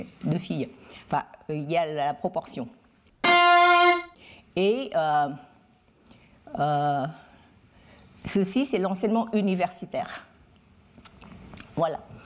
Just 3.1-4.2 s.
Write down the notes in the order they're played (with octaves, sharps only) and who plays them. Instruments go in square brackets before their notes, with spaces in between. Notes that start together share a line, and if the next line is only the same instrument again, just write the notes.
[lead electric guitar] F4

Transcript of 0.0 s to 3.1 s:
de, filles. Enfin, il y a la proportion.